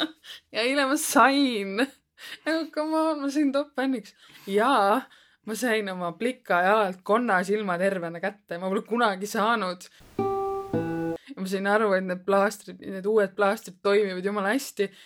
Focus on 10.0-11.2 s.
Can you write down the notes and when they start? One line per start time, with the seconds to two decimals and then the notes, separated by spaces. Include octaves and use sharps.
10.19 G4
10.73 E3